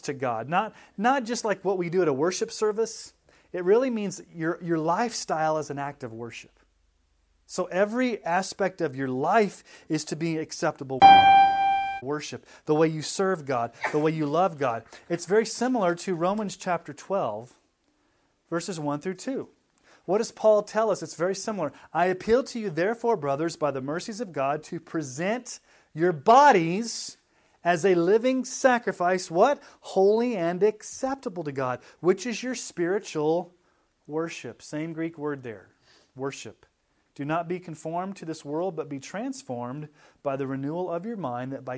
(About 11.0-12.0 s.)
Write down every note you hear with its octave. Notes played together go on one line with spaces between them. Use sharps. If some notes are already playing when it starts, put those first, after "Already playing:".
G5